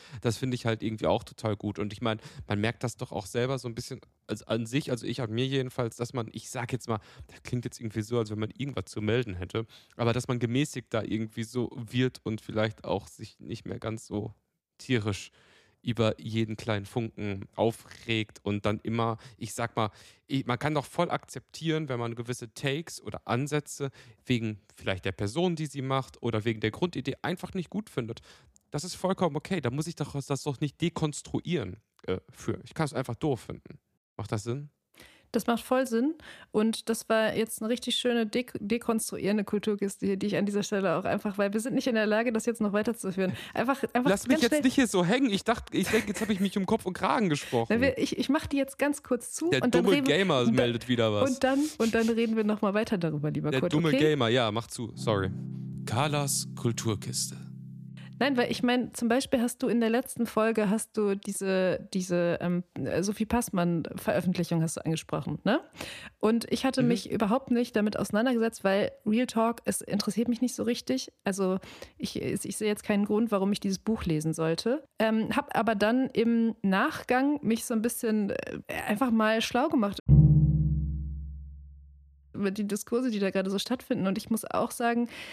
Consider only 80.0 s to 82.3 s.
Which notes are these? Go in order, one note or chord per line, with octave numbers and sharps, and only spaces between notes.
C#2 D#3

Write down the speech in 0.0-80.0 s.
Das finde ich halt irgendwie auch total gut. Und ich meine, man merkt das doch auch selber so ein bisschen also an sich, also ich an mir jedenfalls, dass man, ich sag jetzt mal, das klingt jetzt irgendwie so, als wenn man irgendwas zu melden hätte, aber dass man gemäßigt da irgendwie so wird und vielleicht auch sich nicht mehr ganz so tierisch über jeden kleinen Funken aufregt und dann immer, ich sag mal, man kann doch voll akzeptieren, wenn man gewisse Takes oder Ansätze wegen vielleicht der Person, die sie macht oder wegen der Grundidee einfach nicht gut findet. Das ist vollkommen okay. Da muss ich doch das doch nicht dekonstruieren äh, für. Ich kann es einfach doof finden. Macht das Sinn? Das macht voll Sinn. Und das war jetzt eine richtig schöne de dekonstruierende Kulturkiste hier, die ich an dieser Stelle auch einfach, weil wir sind nicht in der Lage, das jetzt noch weiterzuführen. Einfach, einfach Lass mich jetzt nicht hier so hängen. Ich dachte, ich denke, jetzt habe ich mich um Kopf und Kragen gesprochen. Wir, ich ich mache die jetzt ganz kurz zu. Der dumme Gamer wir, meldet wieder was. Und dann, und dann reden wir nochmal weiter darüber, lieber Der Kurt. dumme okay? Gamer, ja, mach zu. Sorry. Carlas Kulturkiste. Nein, weil ich meine, zum Beispiel hast du in der letzten Folge hast du diese, diese ähm, Sophie Passmann-Veröffentlichung hast du angesprochen, ne? Und ich hatte mhm. mich überhaupt nicht damit auseinandergesetzt, weil Real Talk, es interessiert mich nicht so richtig. Also ich, ich sehe jetzt keinen Grund, warum ich dieses Buch lesen sollte. Ähm, hab aber dann im Nachgang mich so ein bisschen äh, einfach mal schlau gemacht